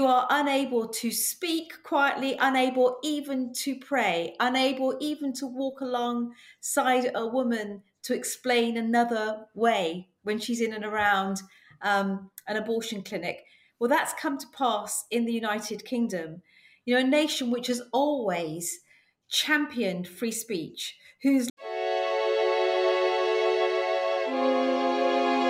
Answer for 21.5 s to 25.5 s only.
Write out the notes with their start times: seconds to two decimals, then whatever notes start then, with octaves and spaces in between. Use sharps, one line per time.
21.62 F#4 A4 C#5 E5
24.32 C4 F4 G#4 C#5